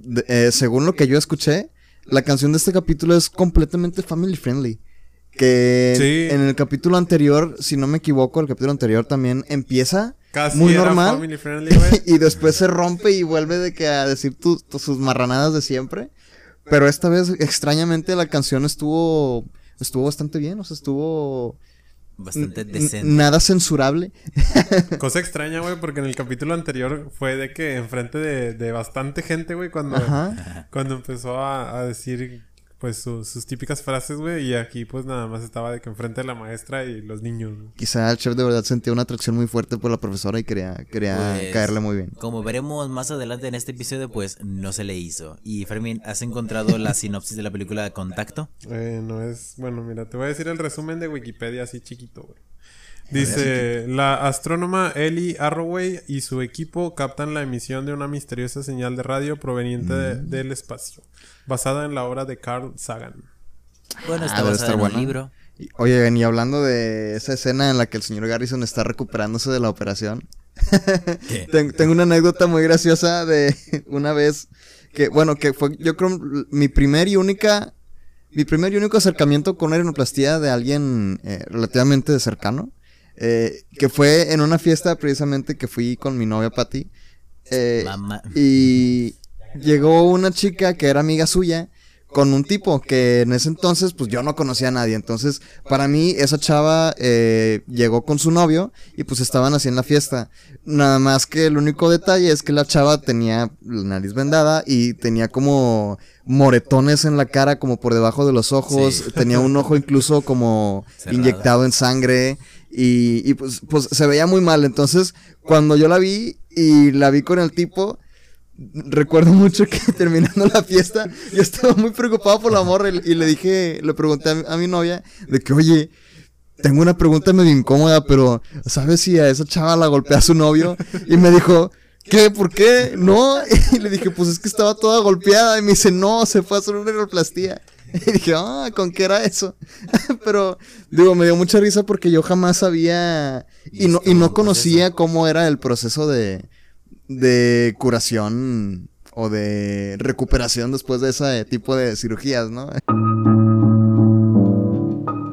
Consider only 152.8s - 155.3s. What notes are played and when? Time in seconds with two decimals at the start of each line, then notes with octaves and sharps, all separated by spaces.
152.88 A2 D#6
153.25 A2
153.62 A2
153.98 A2
154.35 G2
154.71 D3
155.07 D3 D#6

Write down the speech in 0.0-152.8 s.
eh, según lo que yo escuché, la canción de este capítulo es completamente family friendly. Que Sí. en el capítulo anterior, si no me equivoco, el capítulo anterior también empieza Casi muy era normal. family friendly, güey. y después se rompe y vuelve de que a decir tu- tu- sus marranadas de siempre. Pero esta vez, extrañamente, la canción estuvo estuvo bastante bien, o sea, estuvo Bastante decente. nada censurable. Cosa extraña, güey, porque en el capítulo anterior fue de que enfrente de, de bastante gente, güey, cuando, Ajá. cuando empezó a, a decir pues su- sus típicas frases, güey, y aquí pues nada más estaba de que enfrente de la maestra y los niños. güey. Quizá el chef de verdad sentía una atracción muy fuerte por la profesora y quería, quería Pues, caerle muy bien. Como veremos más adelante en este episodio, pues no se le hizo. Y Fermín, ¿has encontrado la sinopsis de la película Contacto? Eh, no es, bueno, mira, te voy a decir el resumen de Wikipedia así chiquito, güey. Dice, la astrónoma Ellie Arroway y su equipo captan la emisión de una misteriosa señal de radio proveniente de- Mm. del espacio, basada en la obra de Carl Sagan. Bueno, Ah, está debe basada estar en un buena. libro. Oye, y hablando de esa escena en la que el señor Garrison está recuperándose de la operación, tengo una anécdota muy graciosa de una vez que, bueno, que fue, yo creo, mi primer y única, mi primer y único acercamiento con una rinoplastía de alguien eh, relativamente cercano, eh, que fue en una fiesta precisamente que fui con mi novia Patty. eh, Mamá. y llegó una chica que era amiga suya con un tipo que en ese entonces pues yo no conocía a nadie. Entonces para mí esa chava eh, llegó con su novio y pues estaban así en la fiesta. Nada más que el único detalle es que la chava tenía la nariz vendada y tenía como moretones en la cara como por debajo de los ojos. Sí. Tenía un ojo incluso como Cerrado. inyectado en sangre. Y, y pues, pues se veía muy mal. Entonces, cuando yo la vi y la vi con el tipo, recuerdo mucho que terminando la fiesta, yo estaba muy preocupado por la morra y, le dije, le pregunté a mi, a novia de que, oye, tengo una pregunta medio incómoda, pero ¿sabes si a esa chava la golpea su novio? Y me dijo, ¿qué? ¿Por qué? No. Y le dije, pues es que estaba toda golpeada. Y me dice, no, se fue a hacer una aeroplastía. Y dije, ah, ¿con qué era eso? Pero, digo, me dio mucha risa porque yo jamás sabía y, no, y no un conocía cómo era el proceso de, de curación o de recuperación después de ese tipo de cirugías, ¿no?